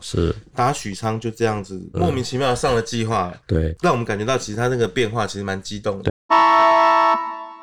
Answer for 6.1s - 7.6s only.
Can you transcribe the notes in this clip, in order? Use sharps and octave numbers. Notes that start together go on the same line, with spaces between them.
E4 E5 A5 A#5 C#6